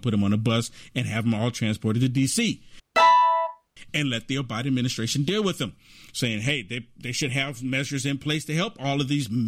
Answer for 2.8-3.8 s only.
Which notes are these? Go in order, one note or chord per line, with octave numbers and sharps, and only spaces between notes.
E5 A5 B5